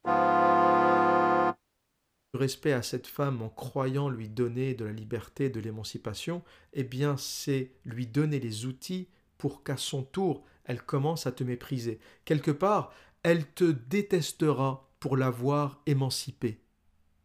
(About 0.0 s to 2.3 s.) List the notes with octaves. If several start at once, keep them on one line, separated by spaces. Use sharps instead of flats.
G#2 F3 B3 F4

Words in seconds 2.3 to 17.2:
respect à cette femme en croyant lui donner de la liberté, de l'émancipation, eh bien, c'est lui donner les outils pour qu'à son tour, elle commence à te mépriser. Quelque part, elle te détestera pour l'avoir émancipée.